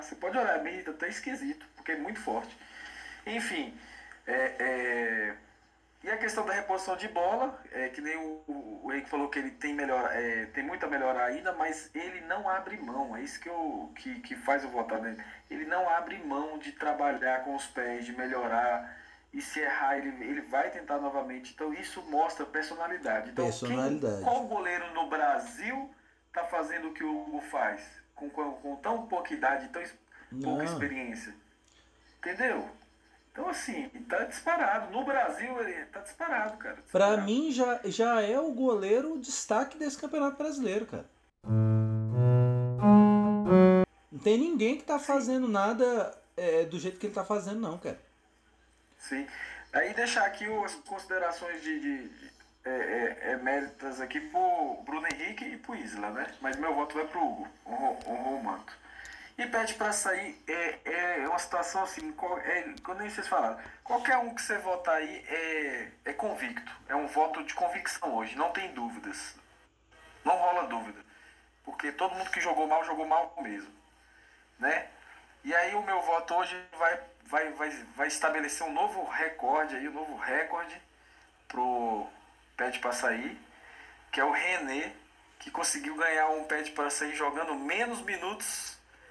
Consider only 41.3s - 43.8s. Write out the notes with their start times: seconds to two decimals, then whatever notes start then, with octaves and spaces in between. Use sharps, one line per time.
41.45 A2
42.12 B2
42.80 G#3
43.48 F#3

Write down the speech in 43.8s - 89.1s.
Não tem ninguém que tá Sim. fazendo nada é, do jeito que ele tá fazendo, não, cara. Sim. Aí deixar aqui as considerações de, de, de é, é, é, méritas aqui pro Bruno Henrique e pro Isla, né? Mas meu voto vai pro Hugo, honrou o manto. E pede para sair é, é uma situação assim, é, quando vocês falaram, qualquer um que você votar aí é, é convicto, é um voto de convicção hoje, não tem dúvidas. Não rola dúvida. Porque todo mundo que jogou mal, jogou mal mesmo. Né? E aí o meu voto hoje vai, vai, vai, vai estabelecer um novo recorde aí, um novo recorde pro Pede para sair, que é o René, que conseguiu ganhar um Pede para sair jogando menos minutos